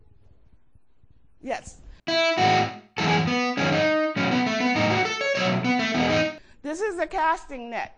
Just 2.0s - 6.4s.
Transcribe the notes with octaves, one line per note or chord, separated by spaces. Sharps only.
E4
A2 G#3 F#4
F#2 E3 G#3 A4
G#4
B3
F#2 D#3 G#3 C#4
D#4
B2 F#3 A3 C#4
B3
A3
B3
A2 F#3 A3 D#4
F#4
A4
C#5
B2 F#3 A3 C#5
B3
A3
E2 B2 G#3 B3
D#4